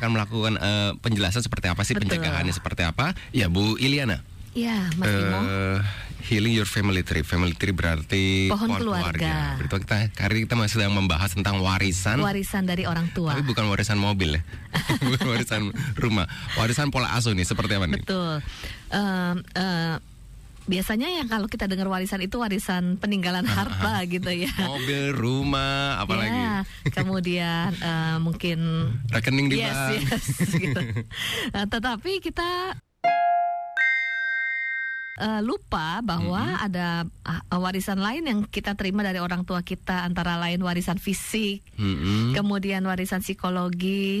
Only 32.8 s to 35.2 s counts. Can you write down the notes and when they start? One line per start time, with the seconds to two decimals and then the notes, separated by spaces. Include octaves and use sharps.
33.04 F5 G#5
33.77 G6 A#6 C7